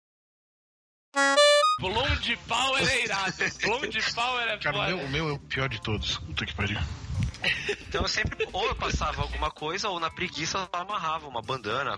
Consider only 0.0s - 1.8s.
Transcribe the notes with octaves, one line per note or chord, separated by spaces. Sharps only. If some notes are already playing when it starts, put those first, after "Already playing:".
C#4
D5
D#6